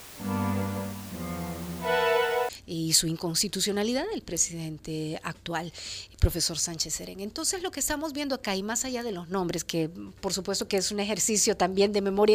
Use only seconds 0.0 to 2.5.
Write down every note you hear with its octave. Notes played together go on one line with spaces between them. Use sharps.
G2 A#3 B3 D4
E2 F3
A#4 B4 E5 F#5 A5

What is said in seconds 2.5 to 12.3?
y su inconstitucionalidad, el presidente actual, profesor Sánchez Serén. Entonces, lo que estamos viendo acá, y más allá de los nombres, que por supuesto que es un ejercicio también de memoria